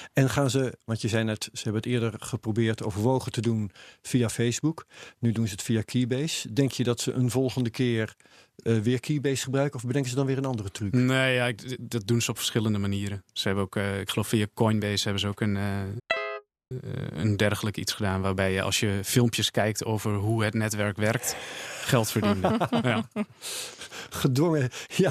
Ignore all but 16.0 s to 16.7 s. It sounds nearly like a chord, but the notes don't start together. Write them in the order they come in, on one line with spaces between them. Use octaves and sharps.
E5 C5 G#4